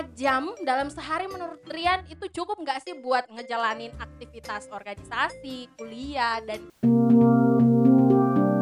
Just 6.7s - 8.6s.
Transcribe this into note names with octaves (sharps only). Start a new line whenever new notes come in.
C3 A#3
A#3
C3
C3 A#3
C4
C3
G4
G3 D4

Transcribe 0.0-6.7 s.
jam dalam sehari menurut Rian itu cukup nggak sih buat ngejalanin aktivitas organisasi, kuliah dan